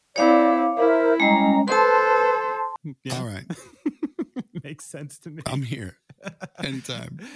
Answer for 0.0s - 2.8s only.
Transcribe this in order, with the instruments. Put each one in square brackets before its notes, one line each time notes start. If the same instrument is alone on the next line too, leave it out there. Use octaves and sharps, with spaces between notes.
[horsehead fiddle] C4 E4 [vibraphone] C#5 F5 D6 [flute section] D5
[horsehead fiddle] E4 [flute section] A#4 C5 E5
[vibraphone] G3 G#3 [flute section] C#4 D#5 A#5
[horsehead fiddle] A4 C5 [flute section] B4 [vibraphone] A5 C6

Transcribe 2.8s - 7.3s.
Yeah, All right. makes sense to me. I'm here. Anytime.